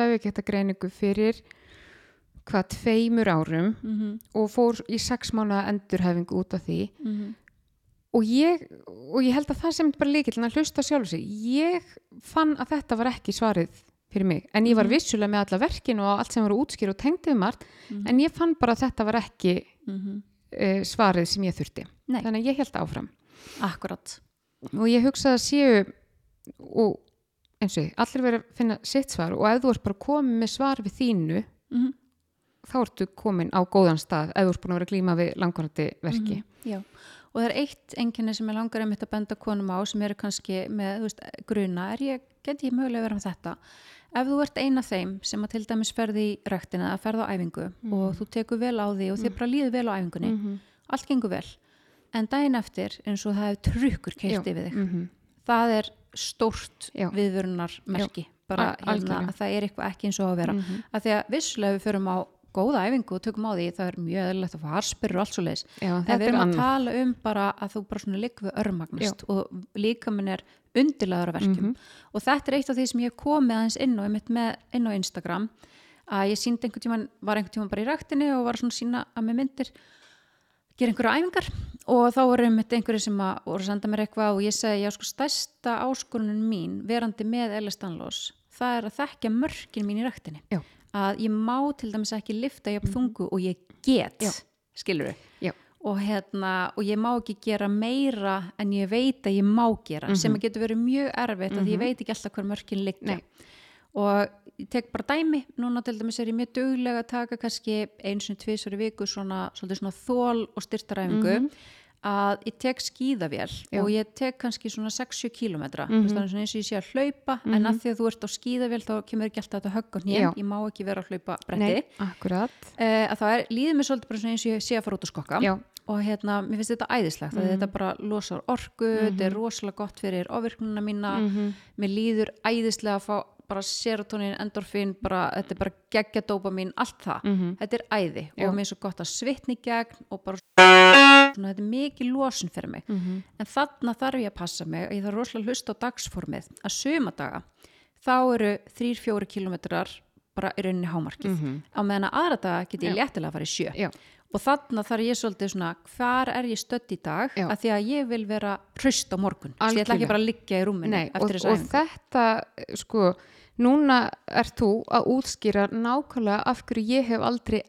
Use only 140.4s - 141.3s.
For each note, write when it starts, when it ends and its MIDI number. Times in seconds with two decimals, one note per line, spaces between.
140.57 140.89 54
140.93 141.21 61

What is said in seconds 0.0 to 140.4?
vefugættagreiningu fyrir hvað tveimur árum Mhm, og fór í sex mánuða endurhæfingu út af því. Mhm, og ég, og ég held að það sem bara líkillin að hlusta sjálf sig. Ég fann að þetta var ekki svarið fyrir mig, en ég var Mhm. vissulega með alla verkin og allt sem var útskýr og tengdið margt en ég fann bara að þetta var ekki mhm. uh, svarið sem ég þurfti. Nei. þannig að ég held áfram. Akkurat og ég hugsa að séu og eins og allir verið að finna sitt svar og ef þú ert bara komið með svar við þínu mhm. þá ertu komin á góðan stað ef þú ert búin að vera að glíma við langvarandi verki. Já, og það er eitt enginni sem ég langar einmitt að benda konum á sem eru kannski með veist, gruna, er ég, get ég mögulega verið með þetta ef þú ert eina þeim sem að til dæmis ferði í ræktina að ferða á æfingu og þú tekur vel á því og þið bara líður vel á æfingunni allt gengur vel. En daginn eftir eins og það hefur trukkur keirt Já. yfir þig Mhm. það er stórt viðvörunarmerki. Bara hérna, að það er eitthvað ekki eins og að vera. Mm að því að vissulega við förum á góða æfingu og tökum á því, það er mjög eðlilegt að fá harspyrur og allt svo Já, en þetta er að tala um bara að þú bara svona ligg við örmagnast og líkaminn er undirlaður af verkjum. Mhm. og þetta er eitt af því sem ég komið aðeins inn á, einmitt með, inn á Instagram að ég síndi einhvern tíman, var einhvern tíman bara í ræktinni og var svona að sína að með myndir gera einhverja æfingar. Og þá voru einmitt einhverju sem að voru að senda mér eitthvað og ég segi, já sko stærsta áskorunin mín verandi með Ellis Danlós það er að þekkja mörkin mín í ræktinni. Já. Að ég má til dæmis ekki lifta jafn þungu og ég get Já. skilur Já. og hérna og ég má ekki gera meira en ég veit að ég má gera Mhm. sem að getur verið mjög erfitt að ég veit ekki alltaf hver mörkin liggja Nei. og ég tek bara dæmi núna til dæmis er ég mjög duglega að taka kannski eins og tvisar í viku svona, svolítið svona þól og styrtaræfingu að ég tek skíðavél Mhm. Og ég tek kannski svona 60 kilometra mm -hmm. þannig eins og ég sé að hlaupa en að því að þú ert á skíðavél þá kemur ekki alltaf þetta högg á hnén. Ég má ekki vera að hlaupa bretti. Uh, að það líður mér svolítið eins og ég sé að fara út að skokka. Já. og hérna, mér finnst þetta æðislegt mm þetta bara losar orku, þetta er rosalega gott fyrir ofvirknuna mína. Mér líður æðislega að fá bara serotonin, endorfin, bara, þetta er bara geggja dópamin, allt það. Þetta er æði Já. og mér er svo gott að svitni gegn og bara